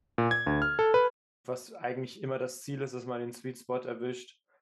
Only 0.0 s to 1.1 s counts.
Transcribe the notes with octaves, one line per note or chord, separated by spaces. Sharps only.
A#2
G#6
D2
F6
A4
B4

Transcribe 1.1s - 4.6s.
was eigentlich immer das Ziel ist, dass man den Sweet Spot erwischt